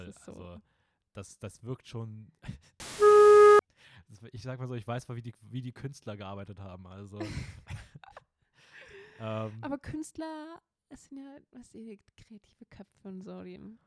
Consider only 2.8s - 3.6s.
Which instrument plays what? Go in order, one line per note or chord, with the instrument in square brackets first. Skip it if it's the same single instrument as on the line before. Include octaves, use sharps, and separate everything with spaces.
[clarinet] G#4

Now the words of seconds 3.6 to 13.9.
das, ich sag mal so, ich weiß mal, wie die, wie die Künstler gearbeitet haben. Also. ähm, Aber Künstler, es sind ja, was die kreative Köpfe und so, die